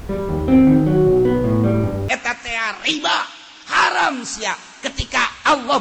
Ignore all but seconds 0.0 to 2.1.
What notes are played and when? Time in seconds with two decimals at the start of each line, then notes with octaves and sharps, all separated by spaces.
0.09 G3
0.29 D#2
0.48 C4
0.67 D#3
0.86 F#3
1.06 B1
1.25 B3
1.44 A2
1.64 G3
1.83 G2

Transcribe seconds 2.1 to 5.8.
eta teh riba haram sia. Ketika Allah